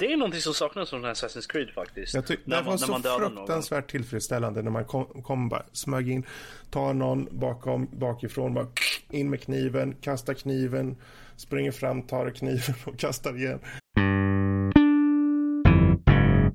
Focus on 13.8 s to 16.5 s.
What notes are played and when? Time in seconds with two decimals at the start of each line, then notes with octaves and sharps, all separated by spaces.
13.97 G2
14.76 D4
15.65 G1 F2 E3
16.07 F#1 G#2 C#3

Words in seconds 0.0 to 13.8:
Det är någonting som saknas från Assassin's Creed faktiskt. Jag tyck, När det man- var när så man dödar någon. fruktansvärt tillfredsställande när man kom, kom bara, smög in, tar någon bakom, bakifrån, bara in med kniven, kastar kniven, springer fram, tar kniven och kastar igen.